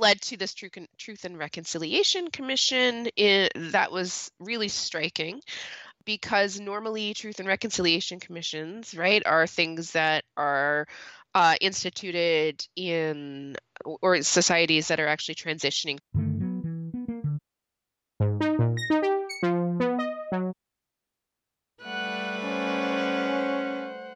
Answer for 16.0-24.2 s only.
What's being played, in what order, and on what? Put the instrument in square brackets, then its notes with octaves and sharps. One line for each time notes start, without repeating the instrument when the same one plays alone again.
[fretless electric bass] G2 D3 D#3 A3
F#3 B3
E3
B3
A#3
D3
[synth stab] G#2
D#4
A#2
A#6
D#4
G4
C#7
F3
B3
D#5
F#3
[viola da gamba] G3 A3 B4 [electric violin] F#5 F#6
[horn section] C#4 [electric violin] C5 F#5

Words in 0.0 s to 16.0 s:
led to this Truth and, Truth and Reconciliation Commission. In, that was really striking because normally Truth and Reconciliation Commissions, right, are things that are uh, instituted in or societies that are actually transitioning